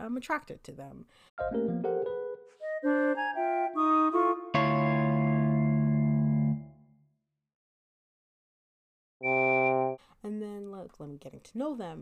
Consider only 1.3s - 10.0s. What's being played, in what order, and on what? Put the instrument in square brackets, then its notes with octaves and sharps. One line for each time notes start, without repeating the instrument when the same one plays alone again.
[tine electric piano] G#1 C5 D#5 F5 F6
A3 A#3 C#4 G4 A#4
F3 A#3 B3
G4 A4 A#4 C5 F#5
G#4 B4
[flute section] D#5
D4 C5
G#5 A#5 G#6
F4 E5 G5
D#4 C#6 D#6
E4 F4 A4 C#6
[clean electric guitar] D2 E4 F4 C#5
[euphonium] C3 [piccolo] D7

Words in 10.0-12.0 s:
And then like me getting to know them.